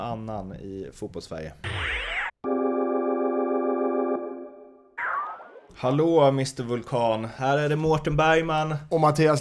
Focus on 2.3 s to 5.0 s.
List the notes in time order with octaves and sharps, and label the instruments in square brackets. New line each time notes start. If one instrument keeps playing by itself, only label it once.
[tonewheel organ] C4 F4 G4 G#4 D5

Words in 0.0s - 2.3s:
annan i fotbollssverige.